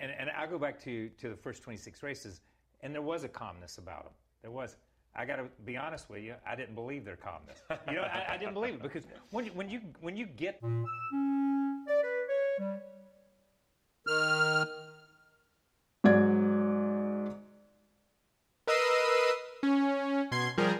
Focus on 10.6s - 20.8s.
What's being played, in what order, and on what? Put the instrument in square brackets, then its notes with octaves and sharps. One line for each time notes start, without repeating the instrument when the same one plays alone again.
[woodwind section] A#2
E6
C#4
D5
B4
C#5
G3
[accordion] D#3 F6
[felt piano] G#2 F#3 D5 G#6
[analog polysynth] A#4 B4 D#5 E6 C7 D#7
C#4
B2 C6 G#6 C7
F3 G3 G#4 A#4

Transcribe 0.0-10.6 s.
And, and I'll go back to, to the first 26 races, and there was a calmness about them. There was. I got to be honest with you. I didn't believe their calmness. You know, I, I didn't believe it because when you, when you when you get